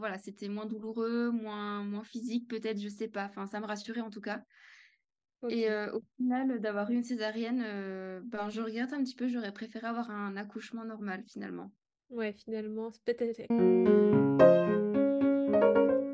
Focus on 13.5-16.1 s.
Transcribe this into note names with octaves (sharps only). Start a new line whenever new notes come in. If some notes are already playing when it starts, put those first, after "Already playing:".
Already playing: A#3
F#3
G#3
C#3
F3 C5 D#5
G#3
C#4
C#4
G#3
D#5
A#4 C#5
C#4 A#4 C#5
C5